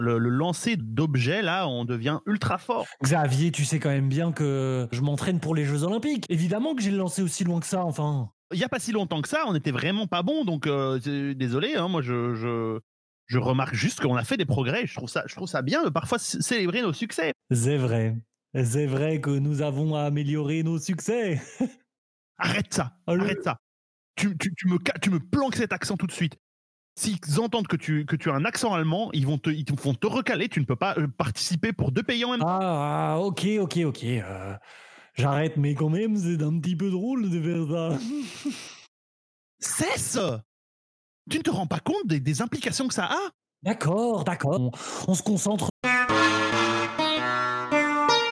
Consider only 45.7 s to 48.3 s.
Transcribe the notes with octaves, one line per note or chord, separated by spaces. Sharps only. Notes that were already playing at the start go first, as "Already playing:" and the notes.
B3
G#2
A2
D#4
B2
D4
A#4